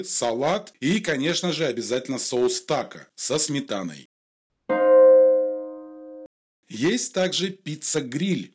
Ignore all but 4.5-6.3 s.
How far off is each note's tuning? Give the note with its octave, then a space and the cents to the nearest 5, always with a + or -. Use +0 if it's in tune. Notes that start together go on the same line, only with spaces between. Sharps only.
D#4 +0 C5 +0 F5 +35